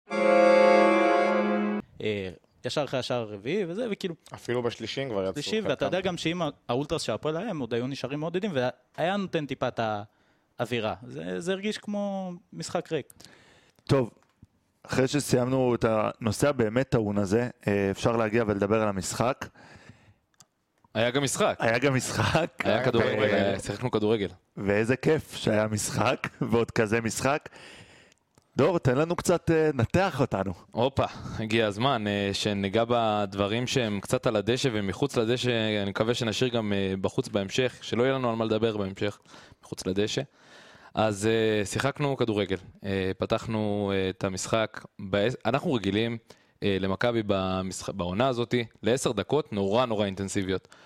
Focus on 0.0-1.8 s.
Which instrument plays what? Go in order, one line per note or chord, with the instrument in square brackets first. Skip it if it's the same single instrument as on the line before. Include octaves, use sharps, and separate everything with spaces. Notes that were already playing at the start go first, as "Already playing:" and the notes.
[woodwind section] F3 [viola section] G#3 E4 F#4 [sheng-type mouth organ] C#5 F5 D6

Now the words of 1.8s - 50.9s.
אה, ישר אחרי השער הרביעי וזה, וכאילו, אפילו בשלישים כבר יצאו. שלישי, ואתה יודע גם שאם האולטרס של הפועל היה, הם עוד היו נשארים מעודדים, והיה נותן טיפה את האווירה. זה, זה הרגיש כמו משחק ריק. טוב, אחרי שסיימנו את הנושא הבאמת טעון הזה, אה, אפשר להגיע ולדבר על המשחק. היה גם משחק. היה גם משחק. היה כדורגל, ו- היה- שיחקנו כדורגל. ואיזה כיף שהיה משחק, ועוד כזה משחק. דור, תן לנו קצת, אה, נתח אותנו. הופה, הגיע הזמן אה, שניגע בדברים שהם קצת על הדשא ומחוץ לדשא, אני מקווה שנשאיר גם אה, בחוץ בהמשך, שלא יהיה לנו על מה לדבר בהמשך, מחוץ לדשא. אז אה, שיחקנו כדורגל, אה, פתחנו אה, את המשחק, בעש- אנחנו רגילים אה, למכבי במשח- בעונה הזאתי לעשר דקות נורא נורא אינטנסיביות.